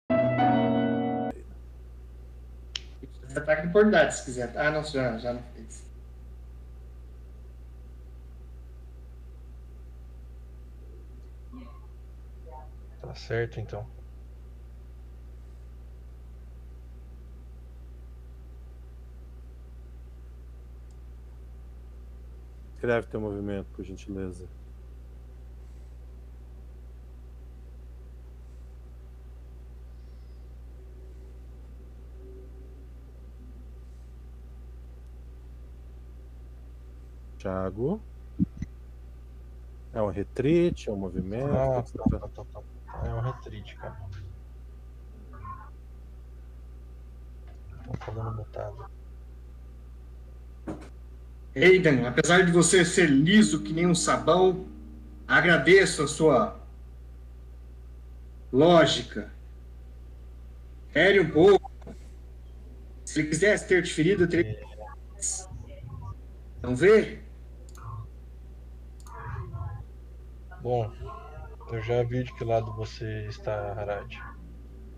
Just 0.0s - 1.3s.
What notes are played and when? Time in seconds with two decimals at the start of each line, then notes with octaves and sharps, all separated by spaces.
0.10 B2 E5
0.38 A#3 C#4 F#5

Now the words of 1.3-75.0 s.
aí. Você ataca de oportunidade se quiser. Ah, não, já, já não fez. Tá certo, então. Escreve teu movimento, por gentileza. Thiago. É um retreat, é um movimento. Ah, tá, tá tá, tá, tá. É um retreat, cara. Tô falando mutado. Aidan, apesar de você ser liso que nem um sabão, agradeço a sua lógica. Espere um pouco. Se ele quisesse ter te ferido, eu teria. Não vê? Bom, eu já vi de que lado você está, Harad.